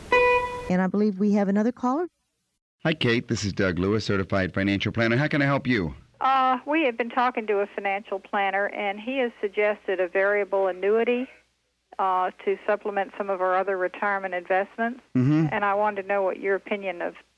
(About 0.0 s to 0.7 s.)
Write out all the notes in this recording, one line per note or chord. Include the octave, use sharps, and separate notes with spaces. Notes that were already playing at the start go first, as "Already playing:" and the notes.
B4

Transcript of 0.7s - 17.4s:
And I believe we have another caller. Hi, Kate. This is Doug Lewis, certified financial planner. How can I help you? Uh, we have been talking to a financial planner, and he has suggested a variable annuity uh, to supplement some of our other retirement investments. Mm-hmm. And I wanted to know what your opinion of,